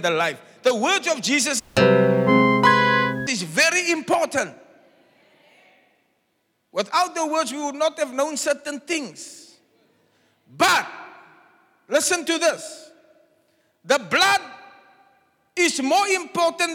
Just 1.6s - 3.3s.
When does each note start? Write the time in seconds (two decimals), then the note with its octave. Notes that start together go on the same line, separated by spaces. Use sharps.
1.77 C3 F#3 G3 B4
2.27 G#3 C4 C6
2.63 B4 B5 C6 G#6